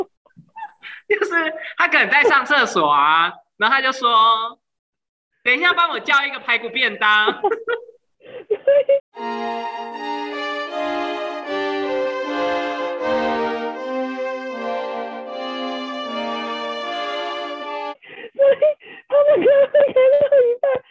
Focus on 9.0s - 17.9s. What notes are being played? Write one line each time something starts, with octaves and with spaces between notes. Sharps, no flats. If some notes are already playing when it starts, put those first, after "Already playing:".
A#3 F4 G#4 A#5
D4 G#4 A#5
D5
D4 F4 G#4 D#5
D4 G4 D5
C5
D4 F4 G#4
A#3 D#4 G4 C5
A#4
C4 G4 C5
A#3 D4 G4
C4 F4 G#4 D5
A#3 D#4 G#4
D4 F4 G#4
D4 G#4